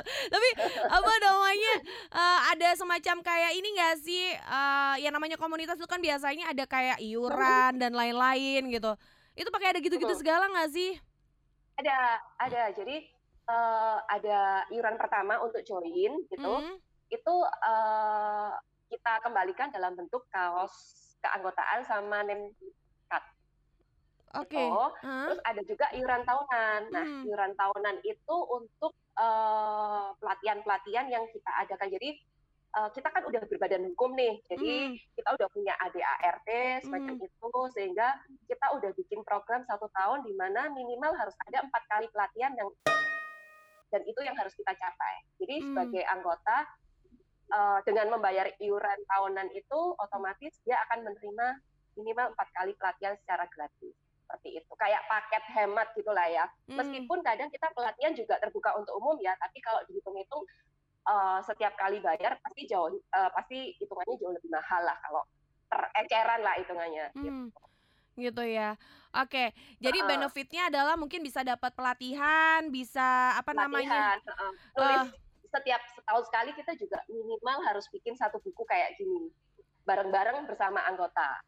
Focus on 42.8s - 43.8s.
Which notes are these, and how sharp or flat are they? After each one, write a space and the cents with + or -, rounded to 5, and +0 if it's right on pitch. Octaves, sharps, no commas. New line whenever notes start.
D#5 -5